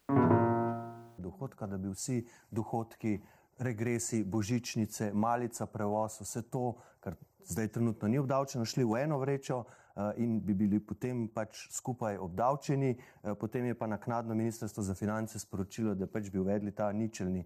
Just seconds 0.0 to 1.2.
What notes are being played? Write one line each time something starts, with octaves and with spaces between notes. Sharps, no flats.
C#3
B2
E2
A#2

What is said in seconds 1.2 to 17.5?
dohodka, da bi vsi dohodki regresi, božičnice, malica, prevoz, vse to, kar zdaj trenutno ni obdavčeno, šli v eno vrečo uh, in bi bili potem pač skupaj obdavčeni. Uh, potem je pa naknadno ministrstvo za finance sporočilo, da pač bi uvedli ta ničelni